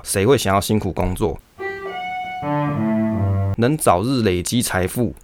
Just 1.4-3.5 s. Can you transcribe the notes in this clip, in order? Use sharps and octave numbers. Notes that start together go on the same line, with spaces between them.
G4
F#5
D3
A2
G2